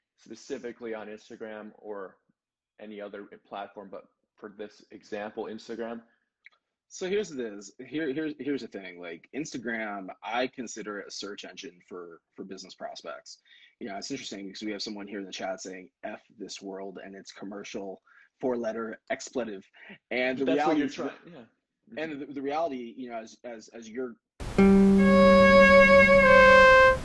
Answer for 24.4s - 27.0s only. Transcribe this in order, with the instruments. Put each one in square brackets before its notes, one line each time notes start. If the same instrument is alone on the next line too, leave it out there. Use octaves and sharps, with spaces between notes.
[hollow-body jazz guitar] G3
[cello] C#5
[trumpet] C5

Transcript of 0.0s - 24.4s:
specifically on Instagram or any other platform, but for this example, Instagram. So here's this. Here, here's here's the thing. Like Instagram, I consider it a search engine for for business prospects. You know, it's interesting because we have someone here in the chat saying "f this world" and it's commercial four letter expletive, and the That's what reality you're trying. Yeah. and the, the reality, you know, as as as you're